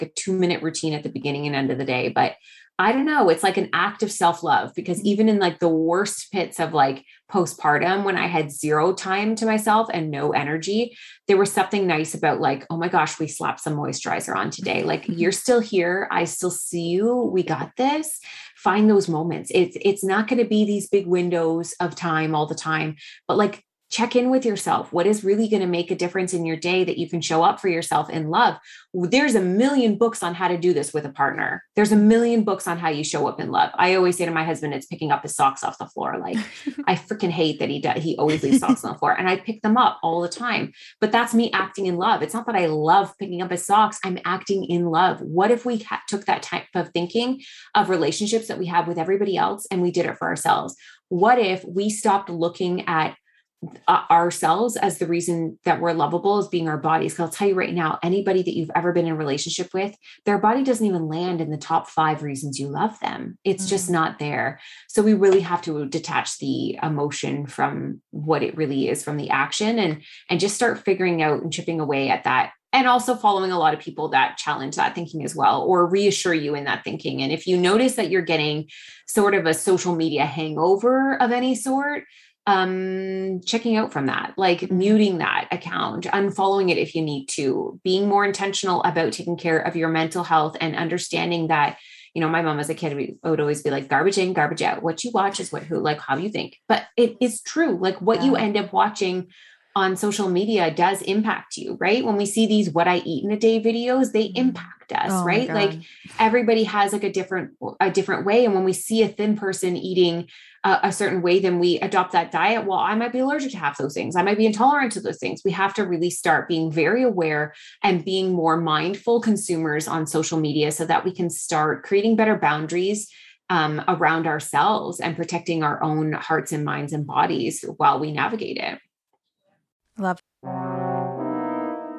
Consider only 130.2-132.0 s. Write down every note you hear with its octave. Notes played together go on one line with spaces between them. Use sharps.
C3 F#3
A#3 B3 D#4 E4